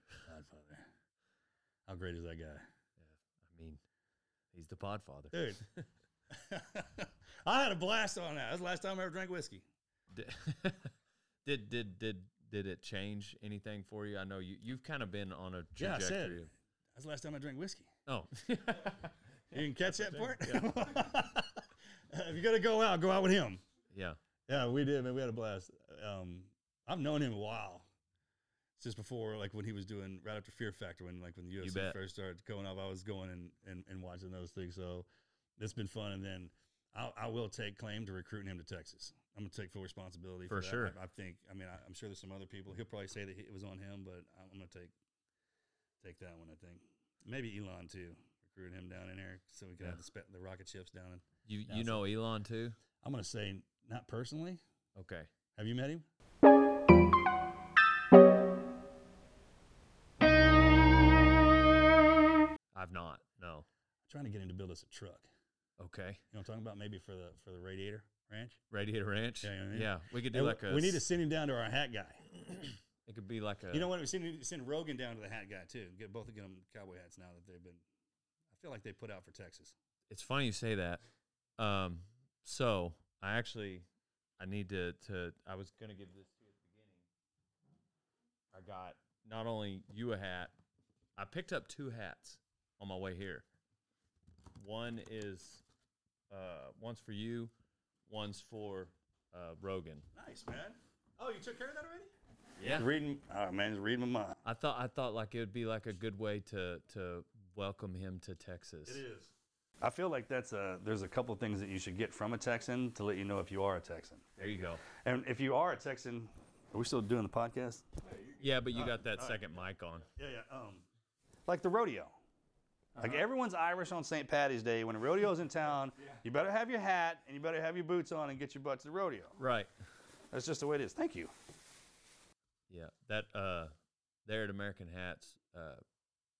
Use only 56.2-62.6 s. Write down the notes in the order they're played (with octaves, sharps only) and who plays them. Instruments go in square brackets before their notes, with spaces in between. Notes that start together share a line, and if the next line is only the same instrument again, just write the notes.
[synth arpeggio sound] C#4 G#4 D5 G#5
E2 F3 G3 B5 D7
C6
F#5
D#6 E6 G6 A6 E7
F#3 B3 G4 C#5 D#5
[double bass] C2 [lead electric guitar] D#4